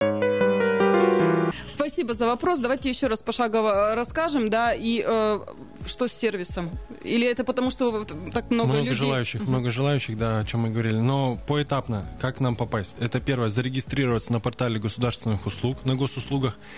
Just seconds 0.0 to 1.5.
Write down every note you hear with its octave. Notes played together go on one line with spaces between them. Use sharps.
G#2 C#5
B4
G3 B4
A#4
G3 G4
F4
F#4
E3 F4